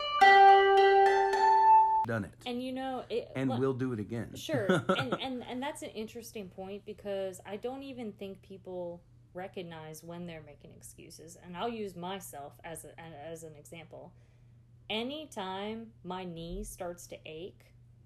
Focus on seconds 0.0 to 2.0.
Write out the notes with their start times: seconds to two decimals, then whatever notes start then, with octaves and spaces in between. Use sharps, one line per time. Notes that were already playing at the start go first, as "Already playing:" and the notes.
Already playing: D5
0.21 G4
0.49 D5
0.77 G4
1.06 A5
1.33 A5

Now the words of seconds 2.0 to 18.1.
done it. And you know, it, and well, we'll do it again. Sure. and, and and that's an interesting point because I don't even think people recognize when they're making excuses. And I'll use myself as a, as an example. Anytime my knee starts to ache,